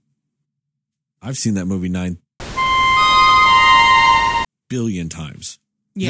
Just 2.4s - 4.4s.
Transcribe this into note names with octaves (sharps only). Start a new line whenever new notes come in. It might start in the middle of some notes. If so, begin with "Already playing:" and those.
C6
D#6
A#5